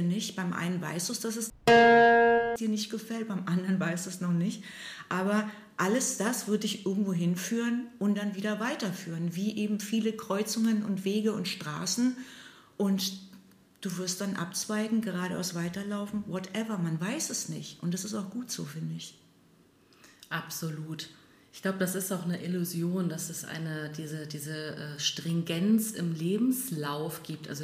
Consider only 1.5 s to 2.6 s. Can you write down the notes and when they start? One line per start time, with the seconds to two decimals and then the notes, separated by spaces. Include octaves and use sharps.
1.67 A#3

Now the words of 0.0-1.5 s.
nicht. Beim einen weißt du es, dass es